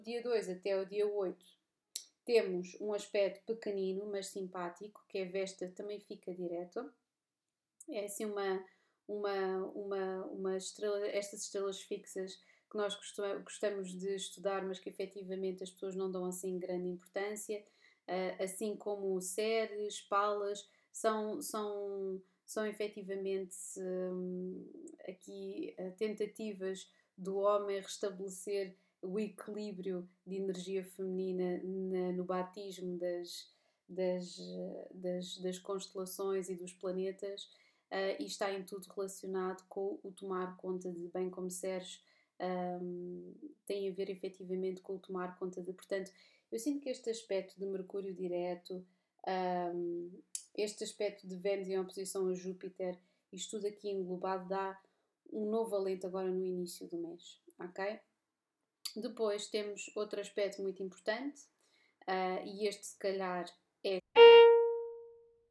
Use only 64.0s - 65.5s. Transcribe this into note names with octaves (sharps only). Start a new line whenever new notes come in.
A#4